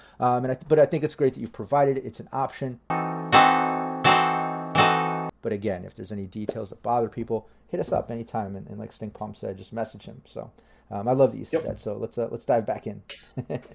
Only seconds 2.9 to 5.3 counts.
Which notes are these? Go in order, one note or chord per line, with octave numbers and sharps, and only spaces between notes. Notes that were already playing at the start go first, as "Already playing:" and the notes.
Already playing: E3 C4 D#4 F#4 A4
E3 C4 D#4 F#4 A4
E3 C4 D#4 F#4 A4
E3 C4 D#4 F#4 A4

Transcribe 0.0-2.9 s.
Um, and I, but I think it's great that you've provided it. It's an option.